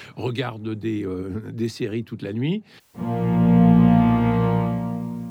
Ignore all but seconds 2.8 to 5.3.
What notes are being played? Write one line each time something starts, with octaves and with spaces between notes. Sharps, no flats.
B1 A#2 F3 A#3